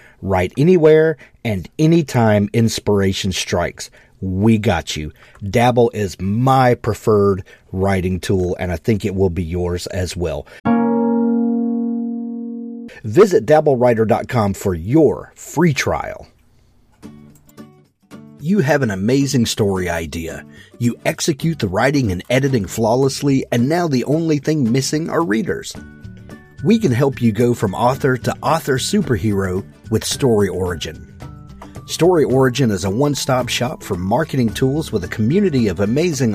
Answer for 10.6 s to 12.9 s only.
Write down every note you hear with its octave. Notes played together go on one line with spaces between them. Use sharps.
A#3 C#4